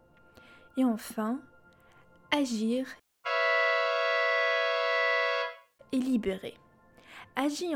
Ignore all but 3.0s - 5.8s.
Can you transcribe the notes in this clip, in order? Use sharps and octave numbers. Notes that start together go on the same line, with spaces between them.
B4 C#5 E5 F5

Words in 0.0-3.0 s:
Et enfin, agir